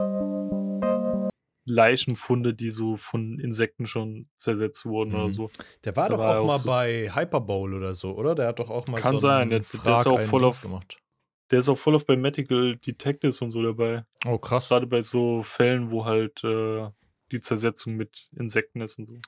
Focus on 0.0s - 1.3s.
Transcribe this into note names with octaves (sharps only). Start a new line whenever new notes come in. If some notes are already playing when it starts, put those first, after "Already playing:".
Already playing: G3 C5 D#5
D4
G3
A#3 C5 D#5
G3